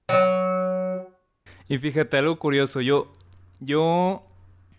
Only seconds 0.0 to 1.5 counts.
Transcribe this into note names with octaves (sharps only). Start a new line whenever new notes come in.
F#3